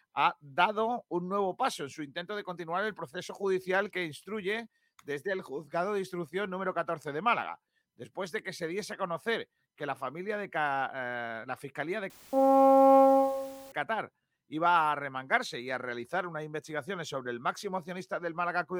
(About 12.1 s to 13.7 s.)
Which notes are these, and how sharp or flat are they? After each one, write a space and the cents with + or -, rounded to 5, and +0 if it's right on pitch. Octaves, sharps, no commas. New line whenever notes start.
C#4 -45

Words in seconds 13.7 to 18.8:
Qatar iba a remangarse y a realizar unas investigaciones sobre el máximo accionista del Málaga Club